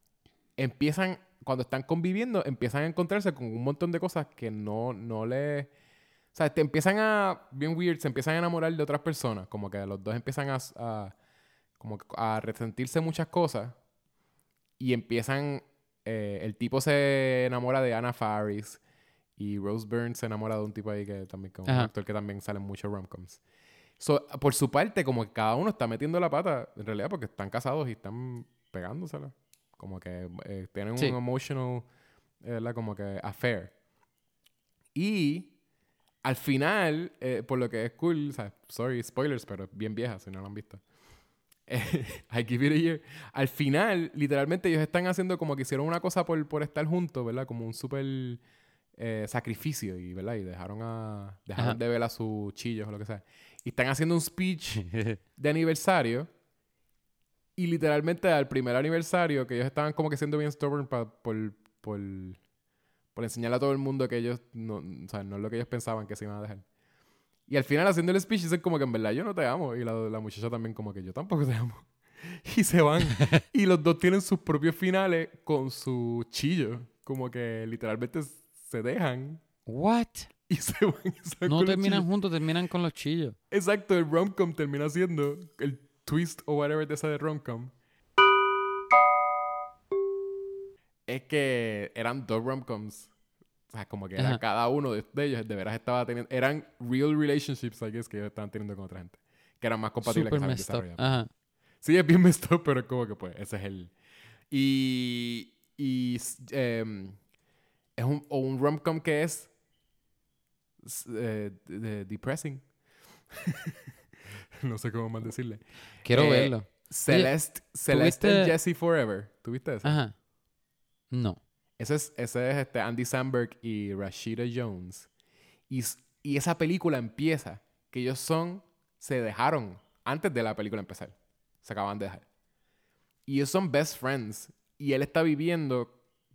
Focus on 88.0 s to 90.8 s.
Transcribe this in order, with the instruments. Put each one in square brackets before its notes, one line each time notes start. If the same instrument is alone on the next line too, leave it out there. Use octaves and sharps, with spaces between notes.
[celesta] G4 B5 D#6 F#6 D7 F#7
D5 F#5 B5 D#6 C7 C#7
G4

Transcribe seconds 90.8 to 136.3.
Es que eran dos romcoms. O sea, como que era cada uno de, de ellos de veras estaba teniendo. Eran real relationships, I guess, que ellos estaban teniendo con otra gente. Que eran más compatibles Super que messed up. Ajá. Sí, es bien messed up, pero como que pues, ese es el. Y. Y. em, es un, o un romcom que es. Eh, de- de- depressing. no sé cómo más decirle. Quiero Eh, verlo. Celeste, Celeste ¿tuviste- Jesse Forever. ¿Tuviste eso? Ajá. No. Ese es, ese es este Andy Samberg y Rashida Jones. Y, y esa película empieza que ellos son, se dejaron antes de la película empezar. Se acaban de dejar. Y ellos son best friends. Y él está viviendo,